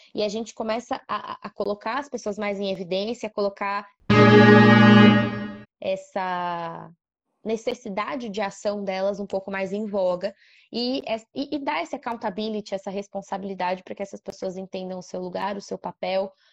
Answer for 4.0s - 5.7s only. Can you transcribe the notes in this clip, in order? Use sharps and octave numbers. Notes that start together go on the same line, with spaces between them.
A#2 G#3 D4 G#4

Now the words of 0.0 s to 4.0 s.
E a gente começa a, a colocar as pessoas mais em evidência, a colocar